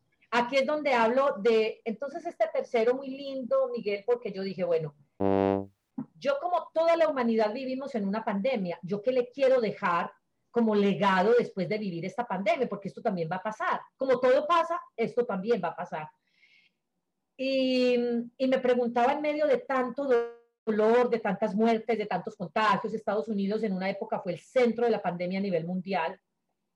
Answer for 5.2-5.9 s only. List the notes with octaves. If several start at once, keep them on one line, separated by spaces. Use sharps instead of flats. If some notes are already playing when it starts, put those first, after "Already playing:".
Already playing: G2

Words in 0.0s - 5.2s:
Aquí es donde hablo de, entonces este tercero muy lindo, Miguel, porque yo dije, bueno,